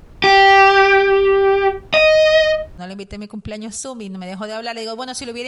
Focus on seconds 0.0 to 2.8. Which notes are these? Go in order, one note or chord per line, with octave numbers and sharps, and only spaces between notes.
G4
D#5